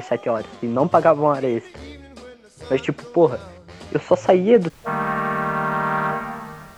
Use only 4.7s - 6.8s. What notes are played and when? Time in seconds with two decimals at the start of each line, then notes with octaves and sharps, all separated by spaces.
4.85 D#3 G3 A3 A#3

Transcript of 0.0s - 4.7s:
7 horas e não pagavam hora extra. Mas tipo, porra, eu só saía do